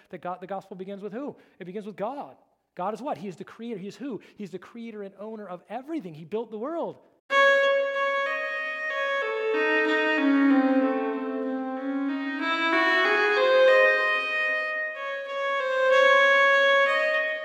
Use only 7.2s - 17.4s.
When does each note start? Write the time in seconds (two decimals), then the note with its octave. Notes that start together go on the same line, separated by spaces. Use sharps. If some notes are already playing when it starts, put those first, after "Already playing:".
7.30 C#5
7.94 C#5
8.26 D#5
8.90 C#5
9.22 A4
9.54 D#4
9.86 D#4
10.18 C#4
10.50 C4
10.82 A3
11.13 C4
11.45 C4
11.77 C#4
12.09 D#4
12.40 E4
12.73 F#4
13.05 G#4
13.36 C5
13.68 D#5
14.96 C#5
15.27 C#5
15.60 C5
15.91 C#5
16.87 D#5